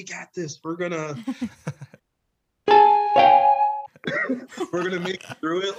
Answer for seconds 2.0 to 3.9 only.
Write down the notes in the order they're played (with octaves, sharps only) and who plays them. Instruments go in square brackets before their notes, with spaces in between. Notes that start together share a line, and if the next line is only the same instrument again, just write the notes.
[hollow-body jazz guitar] G#4 A5 [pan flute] G#5
[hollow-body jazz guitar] C#5 F5 G5